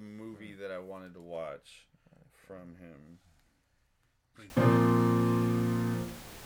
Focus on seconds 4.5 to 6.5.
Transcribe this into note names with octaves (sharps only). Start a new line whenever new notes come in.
A#2 F3 C4